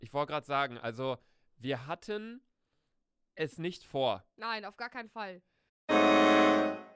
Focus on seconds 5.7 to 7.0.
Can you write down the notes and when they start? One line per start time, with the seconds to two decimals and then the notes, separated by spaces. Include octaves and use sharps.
5.89 G#2 F#3 A3 C4 D#5